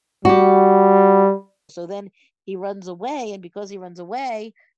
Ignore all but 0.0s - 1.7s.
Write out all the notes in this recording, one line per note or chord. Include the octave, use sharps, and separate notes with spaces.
G3 F#4 G4